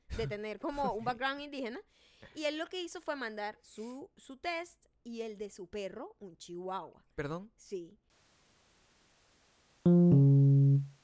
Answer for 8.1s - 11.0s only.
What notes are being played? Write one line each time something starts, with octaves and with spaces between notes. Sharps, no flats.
F3
C#3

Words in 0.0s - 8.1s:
de tener como un background indígena. Y él lo que hizo fue mandar su, su test y el de su perro, un chihuahua. Perdón. Sí.